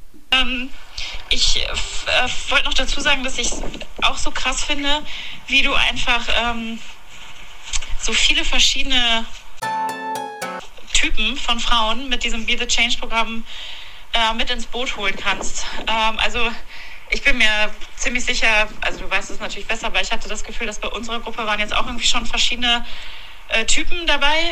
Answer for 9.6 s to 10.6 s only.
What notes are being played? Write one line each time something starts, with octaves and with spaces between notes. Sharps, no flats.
F#3 A3 C4 A5
A5
G#5
F#3 A3 C4